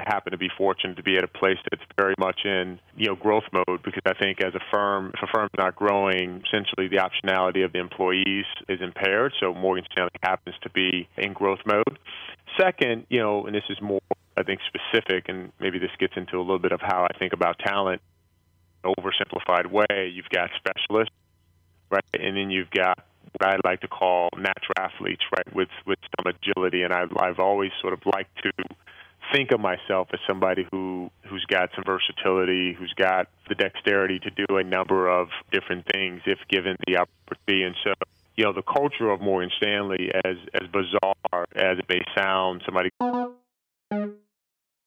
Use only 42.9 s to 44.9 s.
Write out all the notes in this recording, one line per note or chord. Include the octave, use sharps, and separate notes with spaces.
B3
B3
G#3